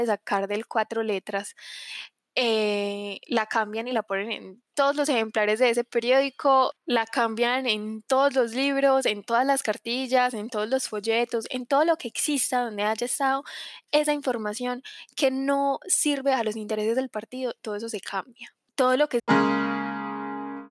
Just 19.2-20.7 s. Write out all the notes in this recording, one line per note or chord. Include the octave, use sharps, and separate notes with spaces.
C#3 G#3 A#3